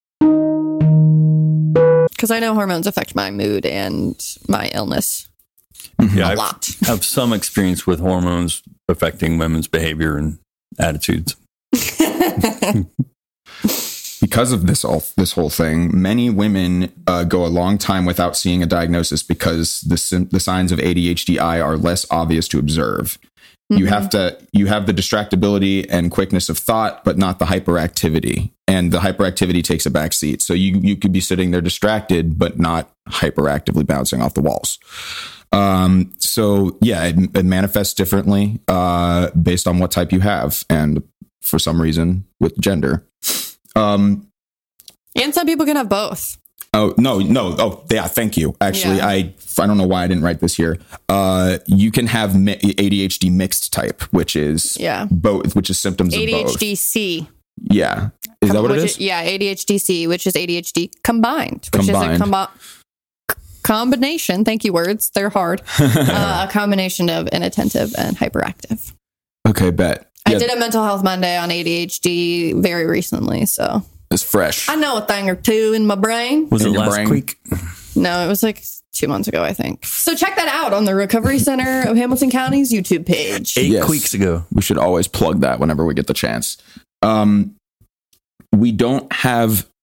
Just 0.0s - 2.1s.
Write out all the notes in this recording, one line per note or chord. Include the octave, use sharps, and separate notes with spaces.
D#4
D#3
B4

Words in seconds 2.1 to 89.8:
Because I know hormones affect my mood and my illness Yeah, a I lot. I have some experience with hormones affecting women's behavior and attitudes. Because of this all this whole thing, many women uh, go a long time without seeing a diagnosis because the sim- the signs of ADHD-I are less obvious to observe. You have to you have the distractibility and quickness of thought, but not the hyperactivity. And the hyperactivity takes a back seat. So you you could be sitting there distracted, but not hyperactively bouncing off the walls. Um, so yeah, it, it manifests differently uh, based on what type you have, and for some reason with gender. Um, And some people can have both. Oh no, no. Oh yeah, thank you. Actually, Yeah. I I don't know why I didn't write this here. Uh, you can have mi- ADHD mixed type, which is Yeah. both, which is symptoms of. ADHD C. Yeah, is that what it which is? yeah, ADHD C, which is ADHD combined, which Combined. is a combi- combination. Thank you, words. They're hard. uh, a combination of inattentive and hyperactive. Okay, bet. I did a mental health Monday on ADHD very recently, so It's fresh. I know a thing or two in my brain. Was In it last brain? week? No, it was like two months ago, I think. So check that out on the Recovery Center of Hamilton County's YouTube page. Eight Yes. weeks ago. we should always plug that whenever we get the chance. Um, we don't have